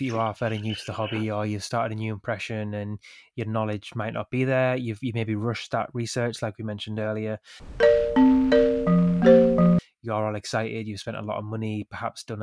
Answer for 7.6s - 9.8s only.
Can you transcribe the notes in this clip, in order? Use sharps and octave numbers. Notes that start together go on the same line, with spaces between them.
A#4 D5
C4
A#4 D5
F3
A#3 G4 C5
F3